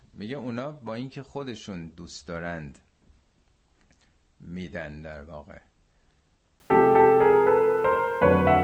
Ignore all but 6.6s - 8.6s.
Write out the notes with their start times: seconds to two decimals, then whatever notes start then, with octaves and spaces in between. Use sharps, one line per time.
6.70 C3 F3 G#3 G4 A4
6.95 G4 A4
7.20 G#4 A#4
7.46 A4 B4
7.84 A#4 C5
8.21 F2 D3 F#3 B4 C#5
8.47 E5 F#5